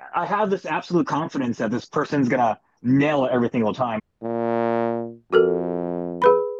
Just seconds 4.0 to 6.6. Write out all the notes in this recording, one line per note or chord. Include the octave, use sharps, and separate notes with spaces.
A#2
F2 F#4 A4 A#4
G#4 B4 B5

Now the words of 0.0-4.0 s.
I have this absolute confidence that this person's gonna nail it every single time.